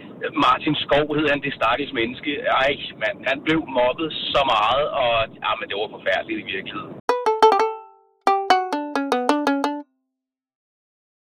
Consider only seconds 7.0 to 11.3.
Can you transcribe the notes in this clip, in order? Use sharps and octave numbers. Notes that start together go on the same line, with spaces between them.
B4
A4
A4
G4
A4
G4
F#4
D4
C#4
B3
D4
C#4
D4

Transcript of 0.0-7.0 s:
Martin Skov hed han, det stakkels menneske. Ej, mand, han blev mobbet så meget, og jamen, det var forfærdeligt i virkeligheden.